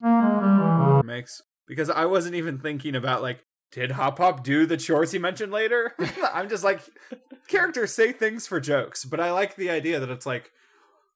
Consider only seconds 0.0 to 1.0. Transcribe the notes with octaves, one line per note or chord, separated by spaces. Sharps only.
A#3
G#3
G3
E3
C#3